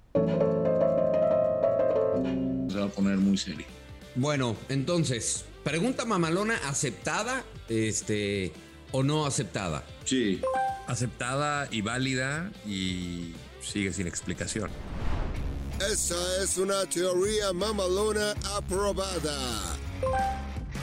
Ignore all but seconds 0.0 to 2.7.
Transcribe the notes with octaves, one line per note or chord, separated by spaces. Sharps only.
F#2 E3 A3 A4 C#5
C5
A4 C#5
C5 D#5
C#5 E5
C5 D#5
D#5
E5
C5 D#5
C#5 E5
C5 D#5
C5
A4 C#5
C2 C3 F#3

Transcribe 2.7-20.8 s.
se va a poner muy seria. Bueno, entonces, pregunta mamalona aceptada, este, o no aceptada. Sí. Aceptada y válida y sigue sin explicación. Esa es una teoría mamalona aprobada.